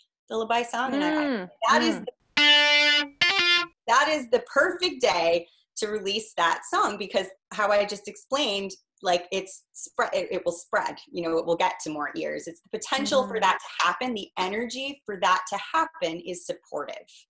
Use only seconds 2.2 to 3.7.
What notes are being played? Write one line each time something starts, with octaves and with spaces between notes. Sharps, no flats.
D4
F4
G4
F4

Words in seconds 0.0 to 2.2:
The Labai song, and I, I Mm, that is mm.